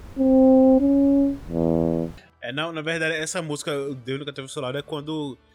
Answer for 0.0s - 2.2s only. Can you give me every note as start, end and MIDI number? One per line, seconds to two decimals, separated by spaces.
0.19 0.78 60
0.80 1.33 61
1.49 2.04 40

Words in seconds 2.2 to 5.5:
É, não, na verdade, essa música, o Deus nunca teve o seu lado, é quando